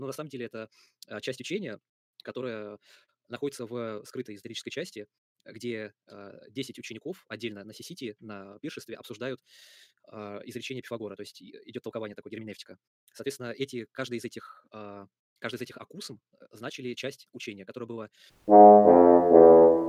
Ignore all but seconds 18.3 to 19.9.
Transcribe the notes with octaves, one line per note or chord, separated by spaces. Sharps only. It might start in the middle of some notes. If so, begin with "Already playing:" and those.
G#2
F2
E2